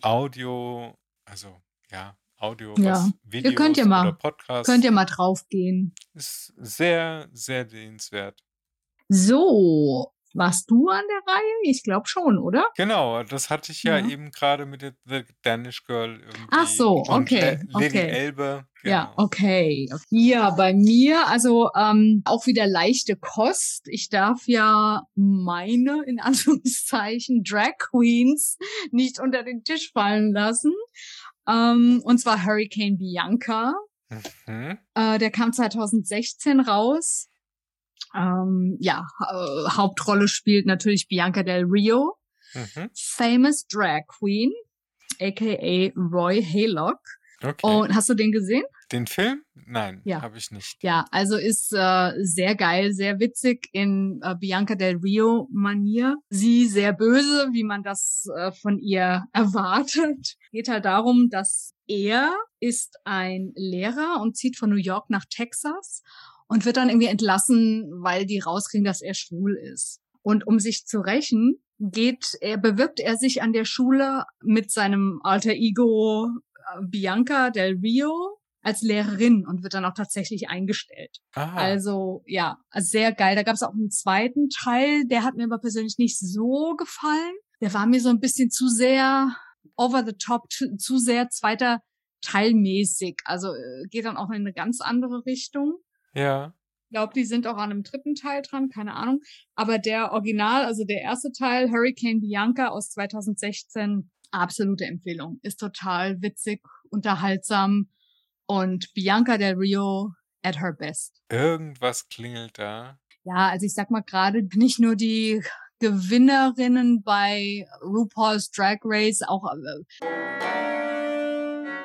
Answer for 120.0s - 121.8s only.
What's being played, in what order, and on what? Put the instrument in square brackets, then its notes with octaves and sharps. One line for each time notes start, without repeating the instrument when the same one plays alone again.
[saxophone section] C3 G3 [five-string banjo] E3 [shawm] C#4
[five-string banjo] A3 A#3 F#5 [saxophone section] D4
[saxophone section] F#3 [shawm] C#4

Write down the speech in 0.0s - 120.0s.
Audio, also ja, Audio, ja. was Videos ihr könnt ja mal, oder Podcasts. Könnt ihr mal draufgehen. Ist sehr, sehr sehenswert. So, warst du an der Reihe? Ich glaube schon, oder? Genau, das hatte ich ja, ja. eben gerade mit der The Danish Girl irgendwie. Ach so, okay. Und Lady okay. Elbe. Genau. Ja, okay. Ja, bei mir, also ähm, auch wieder leichte Kost. Ich darf ja meine, in Anführungszeichen, Drag Queens nicht unter den Tisch fallen lassen. Ähm, und zwar Hurricane Bianca. Mhm. Äh, der kam 2016 raus. Ähm, ja, äh, Hauptrolle spielt natürlich Bianca Del Rio, mhm. Famous Drag Queen, aka Roy Haylock. Okay. Und hast du den gesehen? Den Film? Nein, Ja. habe ich nicht. Ja, also ist äh, sehr geil, sehr witzig in äh, Bianca del Rio Manier. Sie sehr böse, wie man das äh, von ihr erwartet. Geht halt darum, dass er ist ein Lehrer und zieht von New York nach Texas und wird dann irgendwie entlassen, weil die rauskriegen, dass er schwul ist. Und um sich zu rächen, geht er, bewirbt er sich an der Schule mit seinem alter Ego äh, Bianca del Rio als Lehrerin und wird dann auch tatsächlich eingestellt. Ah, Also ja, also sehr geil. Da gab es auch einen zweiten Teil, der hat mir aber persönlich nicht so gefallen. Der war mir so ein bisschen zu sehr over the top, zu zu sehr zweiter Teilmäßig. Also äh, geht dann auch in eine ganz andere Richtung. Ja. Ich glaube, die sind auch an einem dritten Teil dran, keine Ahnung. Aber der Original, also der erste Teil, Hurricane Bianca aus 2016, absolute Empfehlung. Ist total witzig, unterhaltsam und Bianca del Rio at her best. Irgendwas klingelt da. Ja, also ich sag mal gerade nicht nur die Gewinnerinnen bei RuPaul's Drag Race, auch äh,